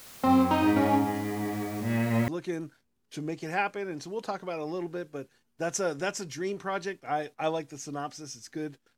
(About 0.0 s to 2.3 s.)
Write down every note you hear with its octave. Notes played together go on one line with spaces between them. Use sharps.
F#2 C4
D#4
G#2
C#4
G#2
A#2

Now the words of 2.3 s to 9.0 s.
looking to make it happen. And so we'll talk about it a little bit, but that's a that's a dream project. I I like the synopsis; it's good.